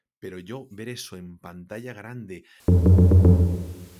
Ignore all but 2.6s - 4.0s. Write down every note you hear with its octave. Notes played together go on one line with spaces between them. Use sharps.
F2
F#2
F2
F#2
F2